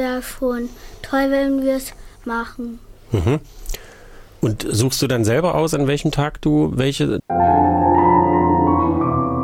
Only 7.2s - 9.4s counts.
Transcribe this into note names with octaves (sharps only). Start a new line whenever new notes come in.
F2 F5 G5
A5
D3 F#5 G#5
F3 G5 A5
A5
F3 G#5 A#5
A#5
F3 A5 B5
D3
F2 A#5 C6
D3
E2 B5 C#6
E2
C3 C6 D6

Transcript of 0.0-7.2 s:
wäre schon toll, wenn wir es machen. Mhm. Und suchst du dann selber aus, an welchem Tag du welche